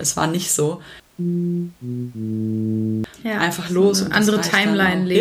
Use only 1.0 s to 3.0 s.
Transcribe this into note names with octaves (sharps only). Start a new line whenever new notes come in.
F3
B2
A2